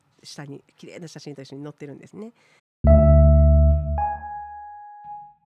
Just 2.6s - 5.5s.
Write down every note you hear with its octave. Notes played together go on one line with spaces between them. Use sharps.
D2 E5
G#5